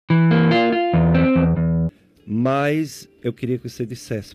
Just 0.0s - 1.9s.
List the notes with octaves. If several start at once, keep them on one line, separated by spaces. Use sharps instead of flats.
E3
A#3
F4
F4
E2
C4
E2
E2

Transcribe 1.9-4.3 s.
Mas eu queria que você dissesse